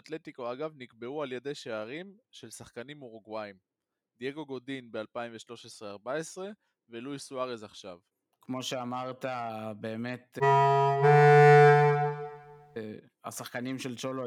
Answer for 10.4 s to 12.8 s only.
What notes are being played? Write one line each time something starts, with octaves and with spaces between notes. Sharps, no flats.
C#3
D3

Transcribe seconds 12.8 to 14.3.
אה, השחקנים של צ'ולו